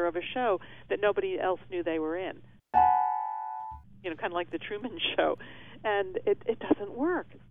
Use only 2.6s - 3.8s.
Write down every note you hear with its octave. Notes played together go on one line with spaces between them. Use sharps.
F#5 G#5 A5 B5